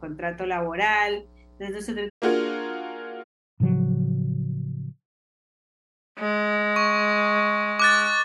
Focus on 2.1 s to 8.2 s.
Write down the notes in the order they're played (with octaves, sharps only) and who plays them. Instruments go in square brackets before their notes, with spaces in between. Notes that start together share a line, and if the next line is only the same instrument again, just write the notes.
[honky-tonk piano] A#3 D4 F4 F#4 G#4 A#4
[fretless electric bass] A2 C#3 F3 F#3
[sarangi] G#3
[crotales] C#6
D6 F#6 A6